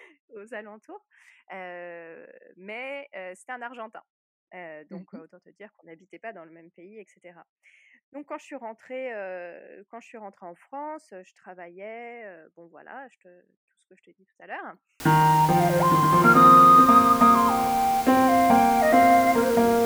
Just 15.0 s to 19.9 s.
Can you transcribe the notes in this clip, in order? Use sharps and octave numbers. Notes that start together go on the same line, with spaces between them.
D#3 A#5
F3 G5
F5
C5
C6
D#3
D#3
F3
A#3 F6
C4 D#6
C4
A#3
A#3 D#6
C6
G5
C4 G5
F5
A#3 G5
D#5
C4 F5
A#3 A#4
C5
A#4
A#3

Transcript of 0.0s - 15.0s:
aux alentours, mais c'était un Argentin. Mmh donc autant te dire qu'on n'habitait pas dans le même pays, etc. Donc quand je suis rentrée, quand je suis rentrée en France, je travaillais, bon voilà, je te, tout ce que je te dis tout à l'heure.